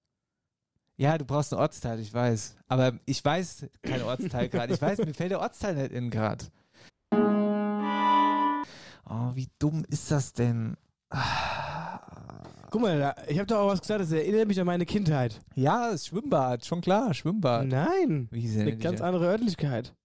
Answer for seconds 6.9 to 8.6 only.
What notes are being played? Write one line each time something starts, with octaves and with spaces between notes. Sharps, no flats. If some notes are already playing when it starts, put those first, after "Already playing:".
G#3
D4 B5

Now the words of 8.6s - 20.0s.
Oh, wie dumm ist das denn? Guck mal, ich hab doch auch was gesagt, das erinnert mich an meine Kindheit. Ja, das Schwimmbad, schon klar, Schwimmbad. Nein. Wie ist Eine ganz andere Örtlichkeit.